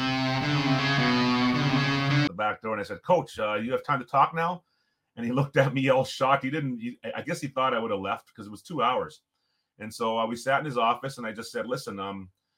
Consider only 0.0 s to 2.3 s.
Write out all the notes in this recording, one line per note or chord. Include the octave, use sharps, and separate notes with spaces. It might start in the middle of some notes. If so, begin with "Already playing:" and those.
Already playing: C3
D3
C#3
C3
C#3
B2
D3
C#3
C3
C#3
D3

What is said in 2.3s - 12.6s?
the back door. And I said, "Coach, uh, you have time to talk now?" And he looked at me all shocked. He didn't. He, I guess he thought I would have left because it was two hours. And so uh, we sat in his office, and I just said, "Listen, um,